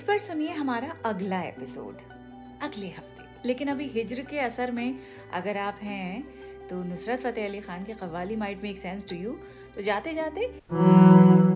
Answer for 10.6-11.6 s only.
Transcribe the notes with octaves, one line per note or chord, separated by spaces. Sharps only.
E3 F#3